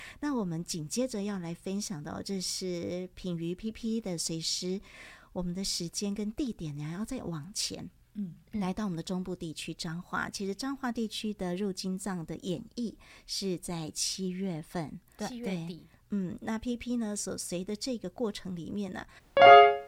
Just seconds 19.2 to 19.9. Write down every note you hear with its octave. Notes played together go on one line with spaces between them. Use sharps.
G#4 C#5 F5